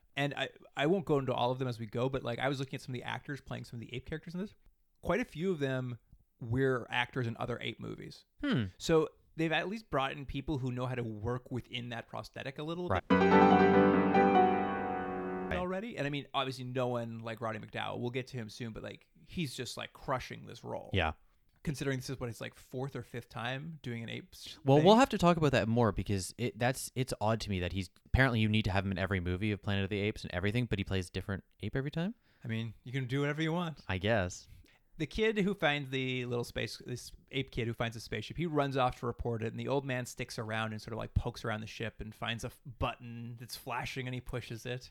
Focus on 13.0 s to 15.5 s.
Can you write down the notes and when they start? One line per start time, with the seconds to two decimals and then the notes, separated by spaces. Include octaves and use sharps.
13.10 F#2 B4 B5
13.20 G4 G5
13.31 D3 G3 B3 A4 A5
13.41 G5
13.50 F#2 F#5
13.59 G4 G5
13.73 D3 G3 B3
13.93 F#2
14.14 D3 G3 B3 G4 G5
14.35 F#4 F#5